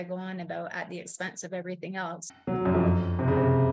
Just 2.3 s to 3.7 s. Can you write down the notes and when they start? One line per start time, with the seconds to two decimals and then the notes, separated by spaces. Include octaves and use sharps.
2.47 F#3
2.65 F#2
2.74 F2
3.19 C3
3.28 C#3
3.37 C3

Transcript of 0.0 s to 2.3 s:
go on about at the expense of everything else,